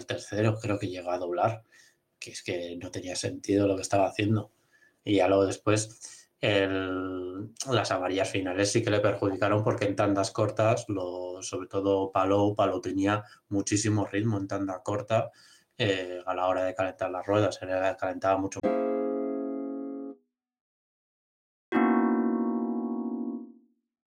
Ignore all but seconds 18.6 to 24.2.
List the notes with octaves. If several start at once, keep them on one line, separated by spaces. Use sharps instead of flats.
A#3 C#4 E4 G#4 C5 E5
A#3 B3 C#4 D#4 E4 F#4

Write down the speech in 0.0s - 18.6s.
el tercero, creo que llegó a doblar, que es que no tenía sentido lo que estaba haciendo. Y ya luego después las avarías finales sí que le perjudicaron porque en tandas cortas, lo, sobre todo Palou, Palou tenía muchísimo ritmo en tanda corta eh, a la hora de calentar las ruedas, se le calentaba mucho